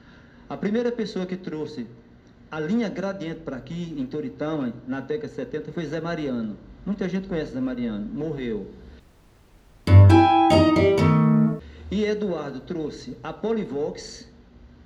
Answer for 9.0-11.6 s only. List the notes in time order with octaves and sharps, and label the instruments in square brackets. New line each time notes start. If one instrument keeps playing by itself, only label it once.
[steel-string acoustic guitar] G2
E4 G5 G#5
D#4 D#5 A#5
G3
D#3 A3